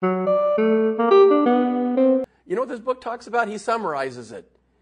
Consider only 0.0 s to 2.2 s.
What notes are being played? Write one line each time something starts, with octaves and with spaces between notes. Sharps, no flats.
F#3
D5
A3
A#3
G4
D4
B3
C4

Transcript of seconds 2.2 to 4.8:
You know what this book talks about? He summarizes it.